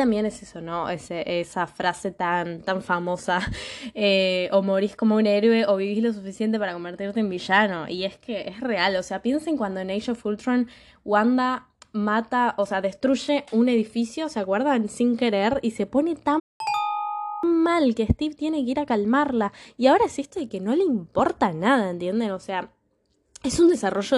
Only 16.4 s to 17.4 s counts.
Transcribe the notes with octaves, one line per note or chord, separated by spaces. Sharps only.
A5
G#5
D#6